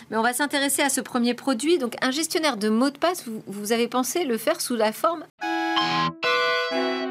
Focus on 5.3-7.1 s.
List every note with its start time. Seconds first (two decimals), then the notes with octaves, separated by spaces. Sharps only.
5.42 E4 F#5 G#5
5.78 E2 C6
6.24 B4 E5 C6 D6
6.71 E3 C4 F#4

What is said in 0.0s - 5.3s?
Mais on va s'intéresser à ce premier produit. Donc un gestionnaire de mots de passe, vous avez pensé le faire sous la forme